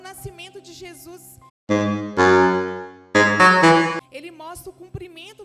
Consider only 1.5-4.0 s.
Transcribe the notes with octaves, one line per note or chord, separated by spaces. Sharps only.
G#2
F#2
G#2
F#3
E3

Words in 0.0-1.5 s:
o nascimento de Jesus,